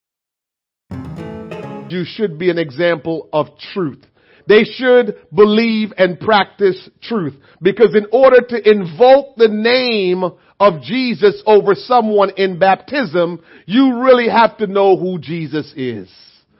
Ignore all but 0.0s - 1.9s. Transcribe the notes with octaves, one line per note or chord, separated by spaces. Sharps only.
F#2 C3
D#2
F#2 E3 A3
F3 G#4 A4 D#5
C#3 G#3 C#5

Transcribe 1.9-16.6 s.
you should be an example of truth. They should believe and practice truth. Because in order to invoke the name of Jesus over someone in baptism, you really have to know who Jesus is.